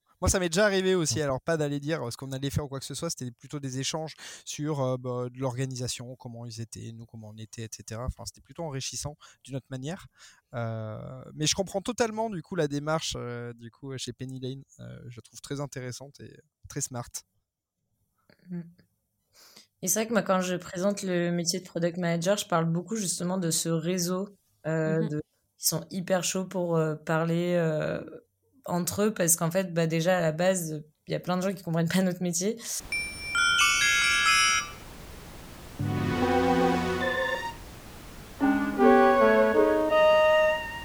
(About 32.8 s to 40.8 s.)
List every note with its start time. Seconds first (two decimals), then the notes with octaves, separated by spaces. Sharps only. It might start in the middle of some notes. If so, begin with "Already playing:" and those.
32.92 D7
33.35 F6 F#6
33.58 D6 C#7 D#7 E7 F#7
33.81 G#6 C7
34.02 F6 D7
34.26 E6 C7 D#7
35.79 F2 G#2 D3 B3 F#4
36.22 C4 B4 G5
37.01 C5 A#5 A6
38.41 G#3 C#4 D4 G5
38.78 B3 G4 A4 B4 C#5
39.20 A3
39.54 D#4 G#4 A4
39.91 D#5 A#5